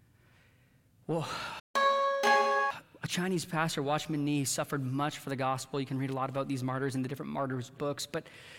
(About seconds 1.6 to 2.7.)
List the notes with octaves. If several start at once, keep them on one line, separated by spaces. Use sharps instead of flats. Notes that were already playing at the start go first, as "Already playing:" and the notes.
C#5
G#4 C#5 G#5